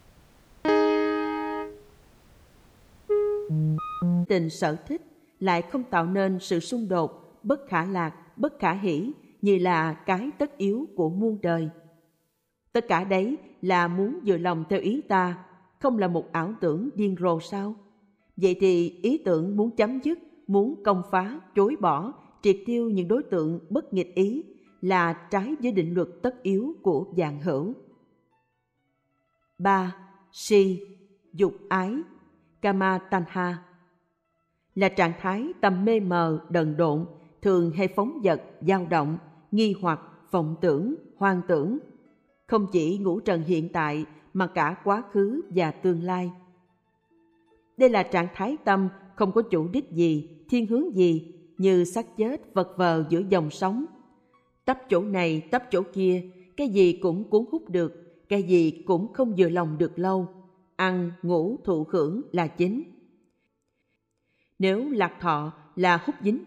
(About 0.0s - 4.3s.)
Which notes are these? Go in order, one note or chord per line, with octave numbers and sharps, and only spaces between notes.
D#4 G#4
G#4
D#3
D#6
F3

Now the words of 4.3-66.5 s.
tình sở thích, lại không tạo nên sự xung đột bất khả lạc, bất khả hỷ như là cái tất yếu của muôn đời. Tất cả đấy là muốn vừa lòng theo ý ta, không là một ảo tưởng điên rồ sao? Vậy thì ý tưởng muốn chấm dứt, muốn công phá, chối bỏ, triệt tiêu những đối tượng bất nghịch ý là trái với định luật tất yếu của dạng hữu. 3. Si, dục ái, kama tanha là trạng thái tâm mê mờ, đần độn, thường hay phóng vật, dao động, nghi hoặc, vọng tưởng, hoang tưởng. Không chỉ ngũ trần hiện tại mà cả quá khứ và tương lai. Đây là trạng thái tâm không có chủ đích gì, thiên hướng gì, như xác chết vật vờ giữa dòng sóng, Tấp chỗ này, tấp chỗ kia, cái gì cũng cuốn hút được, cái gì cũng không vừa lòng được lâu. Ăn, ngủ, thụ hưởng là chính. Nếu lạc thọ là hút dính